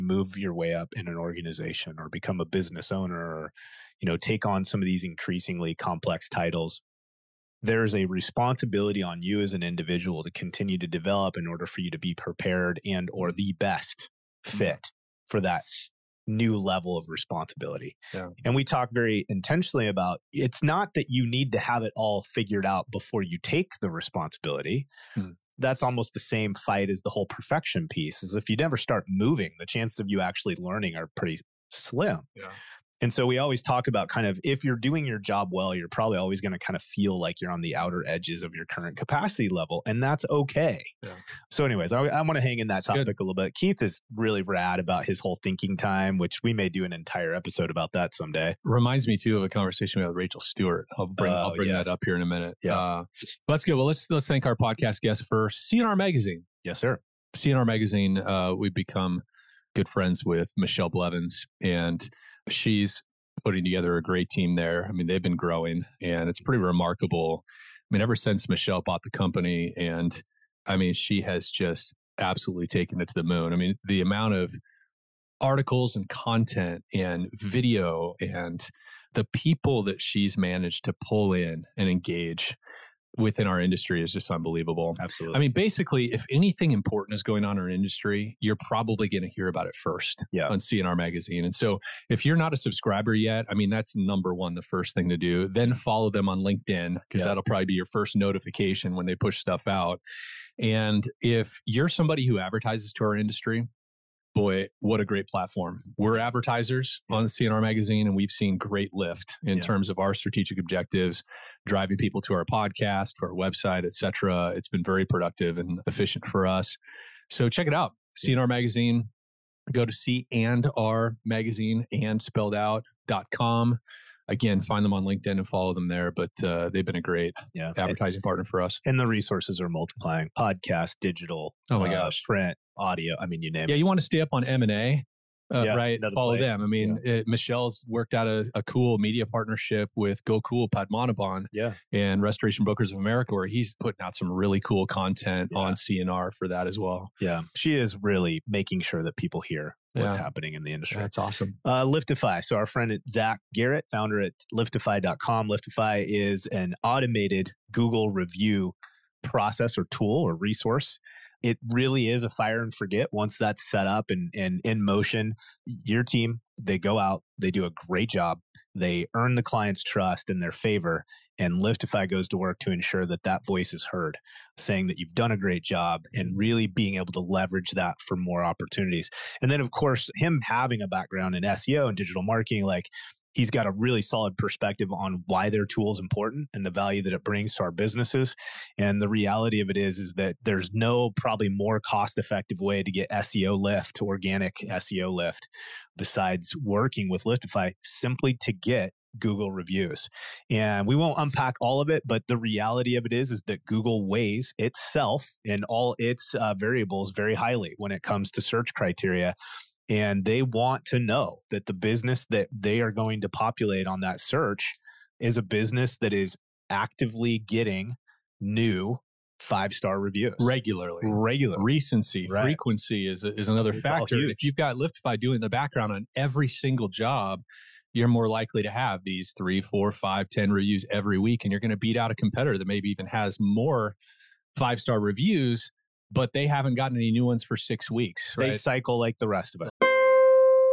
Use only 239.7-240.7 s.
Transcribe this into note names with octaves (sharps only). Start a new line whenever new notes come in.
C5